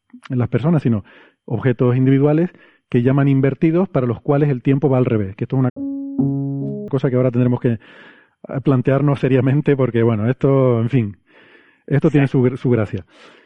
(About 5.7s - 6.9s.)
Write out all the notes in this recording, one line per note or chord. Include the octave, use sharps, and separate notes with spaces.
C#4
C#3
G#3